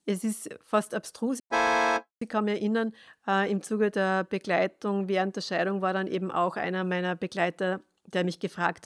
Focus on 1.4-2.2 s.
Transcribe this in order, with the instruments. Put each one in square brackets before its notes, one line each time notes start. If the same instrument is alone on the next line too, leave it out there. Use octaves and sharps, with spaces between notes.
[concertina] A#3 E4 A4 C5 E5 G#5